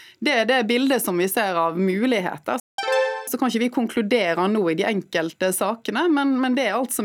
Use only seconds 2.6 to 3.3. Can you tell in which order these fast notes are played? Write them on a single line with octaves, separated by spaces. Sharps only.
G5 A4 C5 A5